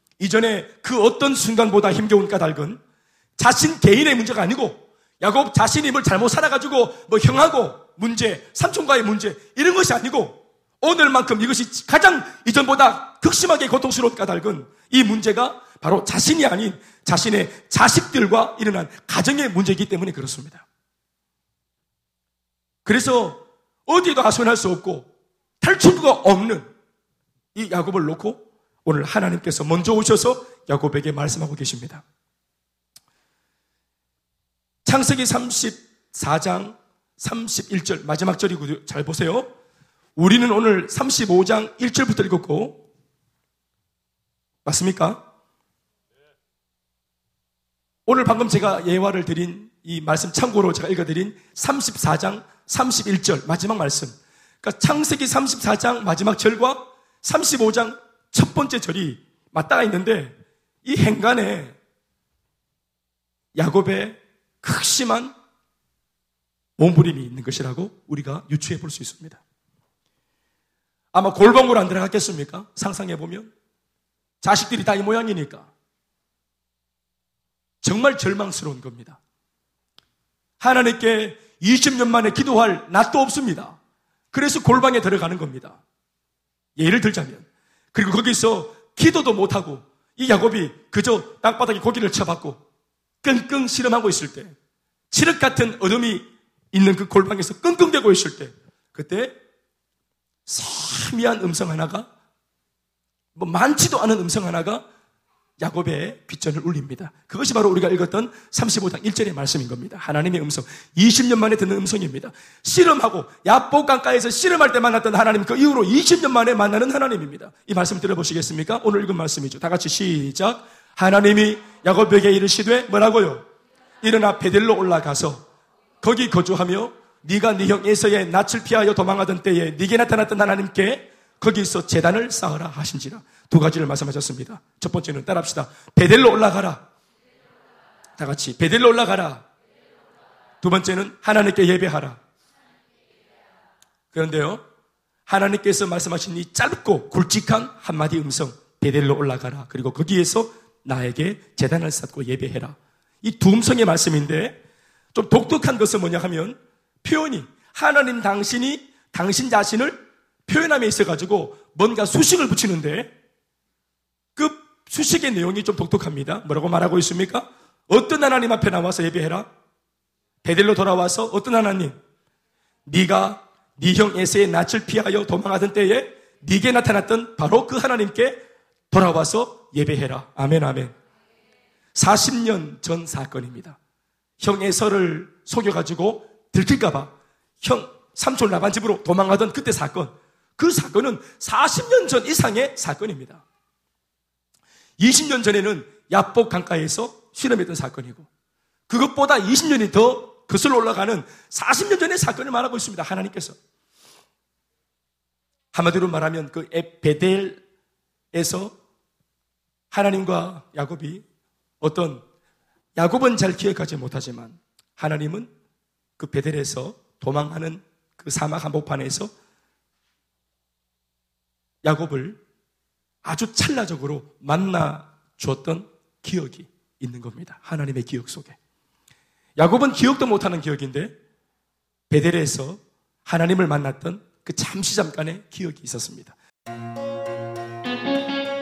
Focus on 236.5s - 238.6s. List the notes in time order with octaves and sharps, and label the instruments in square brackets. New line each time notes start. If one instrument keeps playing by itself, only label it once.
[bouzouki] A#2
C#4
A#2
A#2
[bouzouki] G#3 [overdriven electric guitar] B3
[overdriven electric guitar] C#4
[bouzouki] G#3
[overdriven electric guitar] C#4
[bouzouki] C#4